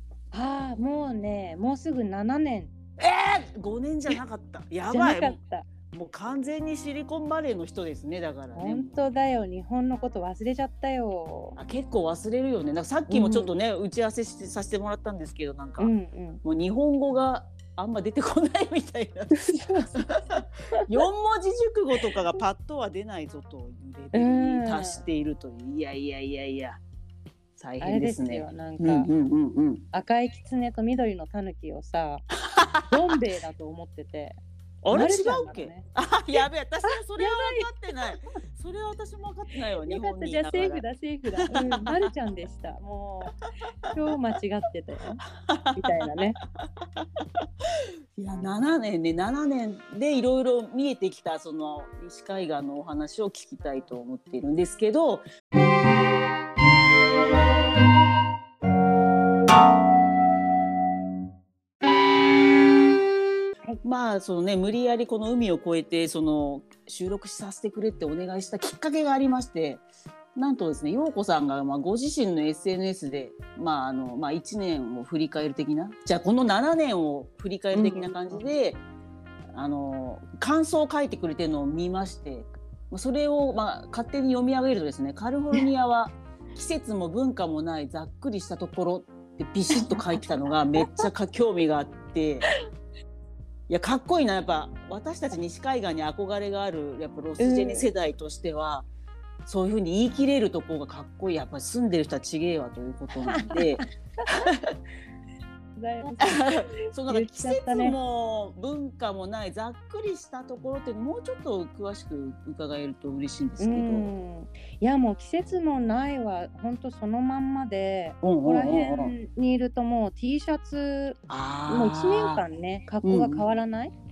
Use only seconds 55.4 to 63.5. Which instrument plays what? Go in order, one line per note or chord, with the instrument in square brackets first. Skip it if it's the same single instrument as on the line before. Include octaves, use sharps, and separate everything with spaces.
[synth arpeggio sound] D3 G3 F#4 [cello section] G4 C5
[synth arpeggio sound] C3 A3 [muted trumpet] D#4 [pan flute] A#5
[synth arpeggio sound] B1 D3 [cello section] C4 D#4 [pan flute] A#5 [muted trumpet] C6
[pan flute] A4
[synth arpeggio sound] D#2 A#6 [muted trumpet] B4 [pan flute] A#5
[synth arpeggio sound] G#2 B3 B5 [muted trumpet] C5
[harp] F#2 F#3 F5 [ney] A#4
[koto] A3 B3 A#4 [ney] E5 [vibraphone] F#5
[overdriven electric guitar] C#4 B5 [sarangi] G4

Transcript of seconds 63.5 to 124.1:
い、まあそのね無理やりこの海を越えてその収録させてくれってお願いしたきっかけがありまして なんとですね、陽子さんが、まあ、ご自身の SNS で、まあ、あの、まあ、1年を振り返る的な、じゃあこの7年を振り返る的な感じで、うん、あの、感想を書いてくれてるのを見まして、それを、まあ、勝手に読み上げるとですね、カリフォルニアは季節も文化もないざっくりしたところってビシッと書いてたのがめっちゃ興味があって、いや、かっこいいな。やっぱ、私たち西海岸に憧れがある、やっぱロスジェネ世代としては、そういうふうに言い切れるとこがかっこいい。やっぱり住んでる人はちげえわということなんで。そのなんか季節も文化もないざっくりしたところってもうちょっと詳しく伺えると嬉しいんですけど。いやもう季節もないは本当そのまんまで、ここら辺にいるともう T シャツもう1年間ね格好が変わらない、